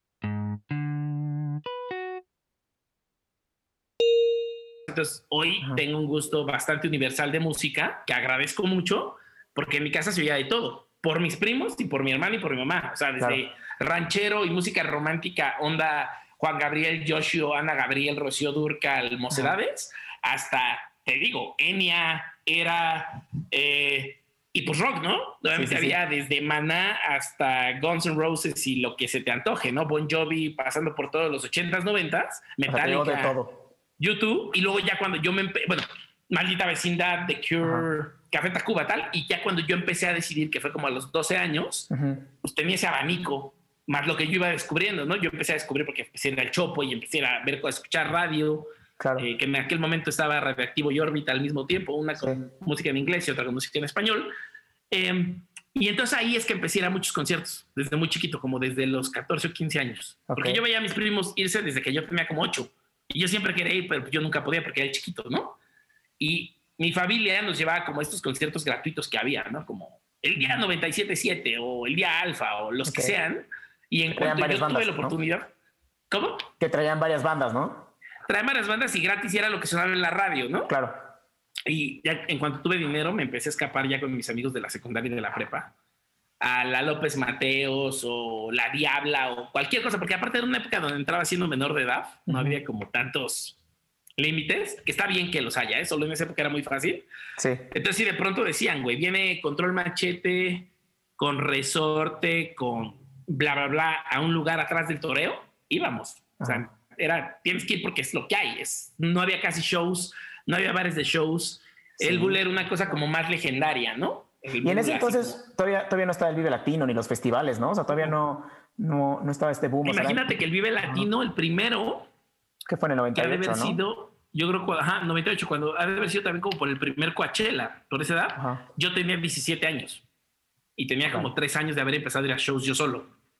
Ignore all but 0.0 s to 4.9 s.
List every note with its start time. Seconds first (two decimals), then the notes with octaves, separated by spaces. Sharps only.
0.24 G#2
0.71 D3
1.66 B4
1.91 F#4
4.00 A#4